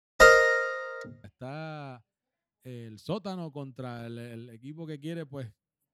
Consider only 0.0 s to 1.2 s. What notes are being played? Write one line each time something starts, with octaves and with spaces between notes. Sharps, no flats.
A#4 C5 D#5 A#5 D#6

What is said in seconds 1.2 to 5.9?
Está el sótano contra el, el equipo que quiere, pues,